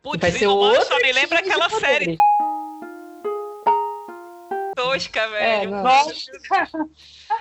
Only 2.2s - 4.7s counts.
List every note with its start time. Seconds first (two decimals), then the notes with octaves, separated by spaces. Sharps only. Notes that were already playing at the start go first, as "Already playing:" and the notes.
Already playing: G#5
2.40 D#4
2.82 F4
3.24 G#4
3.66 G#4 A#5
4.08 F4
4.51 G4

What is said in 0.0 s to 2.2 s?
Putz, Vai ser outro só me lembra de aquela série poderes.